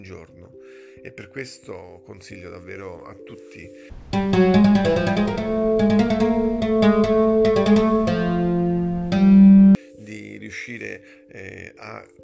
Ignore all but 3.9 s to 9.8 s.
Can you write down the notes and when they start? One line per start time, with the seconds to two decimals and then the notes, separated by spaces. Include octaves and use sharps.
4.13 G3
4.33 F#3
4.54 G#3
4.64 G#3
4.75 G3
4.85 E3
4.96 F3
5.07 G3
5.17 G#3
5.27 A#3
5.37 A3
5.79 G#3
5.90 G#3
5.99 A#3
6.10 A3
6.20 A#3
6.62 A3
6.82 G#3
7.04 A3
7.45 A3
7.56 G3
7.66 G#3
7.76 A3
8.07 F3
9.12 G3